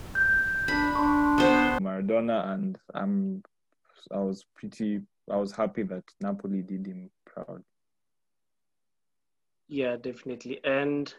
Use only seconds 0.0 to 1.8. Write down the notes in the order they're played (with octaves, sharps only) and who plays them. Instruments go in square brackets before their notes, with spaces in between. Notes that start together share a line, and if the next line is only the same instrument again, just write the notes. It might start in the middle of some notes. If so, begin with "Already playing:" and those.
[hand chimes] G6
[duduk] D4 [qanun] B5
[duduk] D4 [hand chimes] C6 C#6
[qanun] B3 C5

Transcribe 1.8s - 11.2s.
Maradona, and I'm I was pretty I was happy that Napoli did him proud. Yeah, definitely. And